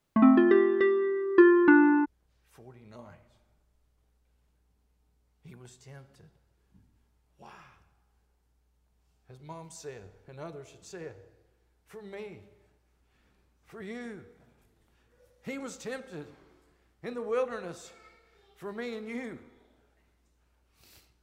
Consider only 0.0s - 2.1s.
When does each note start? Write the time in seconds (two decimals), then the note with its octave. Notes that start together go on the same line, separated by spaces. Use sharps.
0.16 A3
0.22 C4
0.37 F4
0.51 G4
0.81 G4
1.38 F4
1.68 D4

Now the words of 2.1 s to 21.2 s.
40 nights. He was tempted. Why? As mom said, and others had said, for me, for you. He was tempted in the wilderness for me and you.